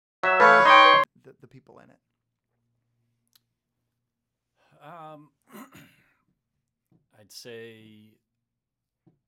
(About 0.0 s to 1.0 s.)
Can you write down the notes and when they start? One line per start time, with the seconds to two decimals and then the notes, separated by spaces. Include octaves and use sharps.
0.23 F#3 E5
0.40 E3 A3 B4 C#5 F5
0.65 D#4 C#5 G5 C6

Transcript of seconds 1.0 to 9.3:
the, the people in it? Um, I'd say